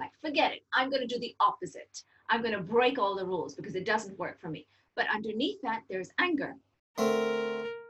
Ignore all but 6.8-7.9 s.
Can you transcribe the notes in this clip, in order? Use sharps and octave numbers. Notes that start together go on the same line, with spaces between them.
D3 A3 C4 A#4